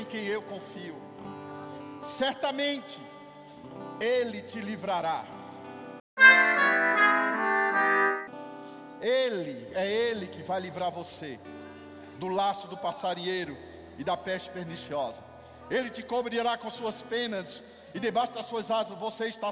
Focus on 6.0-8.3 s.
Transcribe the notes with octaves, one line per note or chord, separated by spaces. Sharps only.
A3 D4 F4 C5
G3 B3 E4 G4 C#5
G#3 C4 E4 G#4
A3 D4 G4
G3 B3 D#4 G4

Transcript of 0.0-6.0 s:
quem eu confio. Certamente, Ele te livrará.